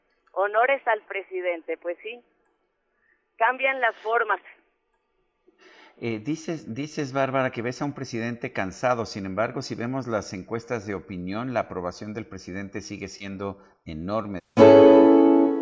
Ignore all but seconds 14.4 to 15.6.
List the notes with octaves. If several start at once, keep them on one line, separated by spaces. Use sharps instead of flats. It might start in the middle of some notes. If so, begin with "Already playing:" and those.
B3 C#4 E4 G#4 A4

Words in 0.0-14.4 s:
Honores al presidente, pues sí cambian las formas. Eh, dices, dices, Bárbara, que ves a un presidente cansado. Sin embargo, si vemos las encuestas de opinión, la aprobación del presidente sigue siendo enorme,